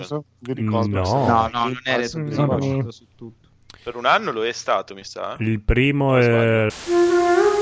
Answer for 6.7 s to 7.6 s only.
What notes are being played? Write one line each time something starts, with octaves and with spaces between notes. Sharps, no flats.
F4
F#4
F4
G#4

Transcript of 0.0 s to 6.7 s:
Microsoft, vi ricordo No. No, No, non era Pass esclusivo, no, è no. uscito su tutto. Per un anno lo è stato, mi sa. Il primo sbaglio.